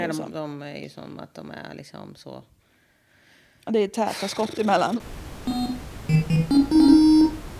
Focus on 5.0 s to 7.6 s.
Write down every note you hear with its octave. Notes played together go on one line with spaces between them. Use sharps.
B3
D#3
E3
C#4
D#4
C#4
D#4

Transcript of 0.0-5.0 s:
Nej, liksom. de, de är ju som att de är liksom så... Det är täta skott emellan.